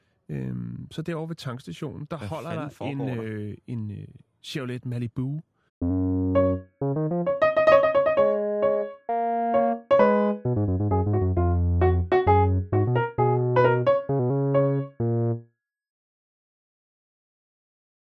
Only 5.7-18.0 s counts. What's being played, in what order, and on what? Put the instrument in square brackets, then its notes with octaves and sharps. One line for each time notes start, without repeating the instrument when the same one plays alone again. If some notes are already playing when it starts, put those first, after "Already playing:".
[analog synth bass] F2
F#2
[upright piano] C#5
[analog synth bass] C#3
D#3
F3
[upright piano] C#5
D#5
D#5
D#5
C#5
D#5
C#5
D#5
[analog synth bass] G#3 [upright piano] C#5
[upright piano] C#5
[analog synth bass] A#3
[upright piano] C#5
C#5
[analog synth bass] G#3 [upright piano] B4
[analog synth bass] B2
G#2
F#2
G#2
[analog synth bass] F#2 [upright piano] G#4
[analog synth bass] G#2
[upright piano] F#4
[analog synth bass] F#2
[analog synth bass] F2 [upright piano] F4
[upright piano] F#4
F#4
[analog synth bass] F#2 [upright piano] G#4
[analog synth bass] G#2 [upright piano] F#4
[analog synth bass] B2
[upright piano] A#4
[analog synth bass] B2 [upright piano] G#4
[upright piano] B4
A#4
C#5
[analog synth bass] C#3
B2
C#3
[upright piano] C#5
[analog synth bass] A#2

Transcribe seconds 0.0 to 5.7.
øhm, så derovre ved tankstationen, der Hvad holder der en, øh, en øh, Chevrolet Malibu.